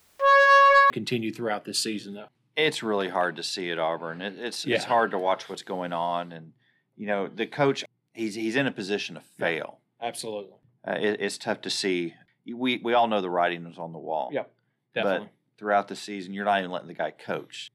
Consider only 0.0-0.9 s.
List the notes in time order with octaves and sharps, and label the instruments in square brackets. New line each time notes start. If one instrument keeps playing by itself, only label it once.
[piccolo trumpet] C#5